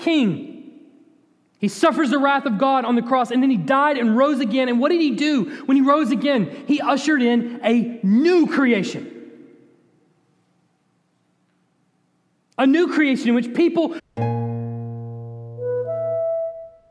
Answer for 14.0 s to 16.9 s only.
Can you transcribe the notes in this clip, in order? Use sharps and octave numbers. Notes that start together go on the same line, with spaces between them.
A#2 G#5
B4
E5